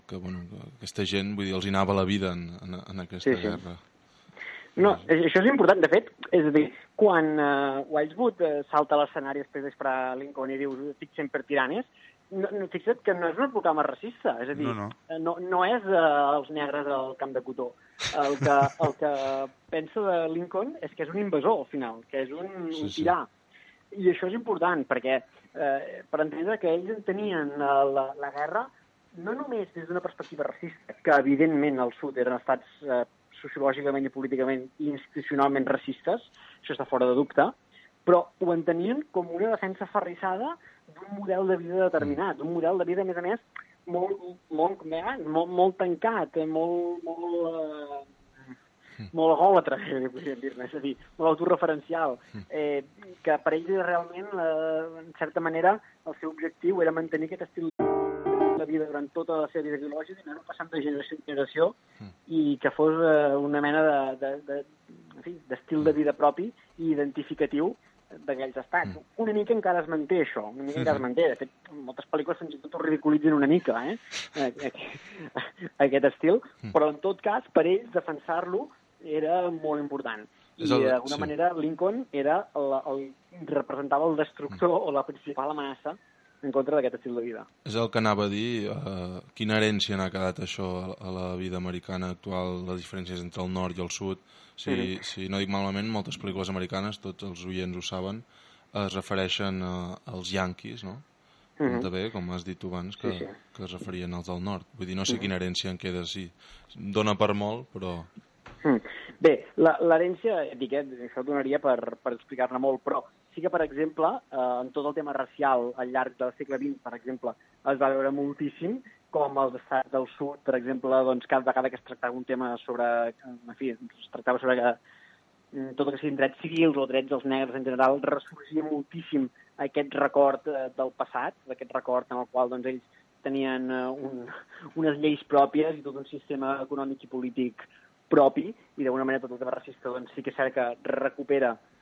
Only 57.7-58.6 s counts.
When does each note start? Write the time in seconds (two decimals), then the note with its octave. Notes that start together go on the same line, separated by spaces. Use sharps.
57.79 D2 D#4 G4
58.25 D3 G4
58.33 G#4
58.40 D#4 G4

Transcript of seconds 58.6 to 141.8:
de vida durant tota la seva vida i anar passant de generació en generació i que fos eh, una mena de, de, de, en fi, d'estil de vida propi i identificatiu d'aquells estats. Mm. Una mica encara es manté això, una mica encara es manté. De fet, moltes pel·lícules fins i tot ho ridiculitzen una mica, eh? aquest estil, mm. però en tot cas, per ells, defensar-lo era molt important. I d'alguna sí. manera Lincoln era el, el, representava el destructor mm. o la principal amenaça en contra d'aquest estil de vida. És el que anava a dir, uh, quina herència n'ha quedat això a la vida americana actual, les diferències entre el nord i el sud. Si, mm -hmm. si no dic malament, moltes pel·lícules americanes, tots els oients ho saben, es refereixen uh, als yanquis, no? Mm -hmm. també, com has dit tu abans, que, sí, sí. que es referien als del nord. Vull dir, no sé mm -hmm. quina herència en queda, sí. Dona per molt, però... Mm. Bé, l'herència, eh, això donaria per, per explicar-ne molt, però sí que, per exemple, eh, en tot el tema racial al llarg del segle XX, per exemple, es va veure moltíssim com els estats del sud, per exemple, doncs, cada vegada que es tractava un tema sobre... En fi, es tractava sobre que, mm, tot el que siguin drets civils o drets dels negres en general, ressorgia moltíssim aquest record eh, del passat, d'aquest record en el qual doncs, ells tenien eh, un, unes lleis pròpies i tot un sistema econòmic i polític propi, i d'alguna manera tot el tema racista doncs, sí que és cert que recupera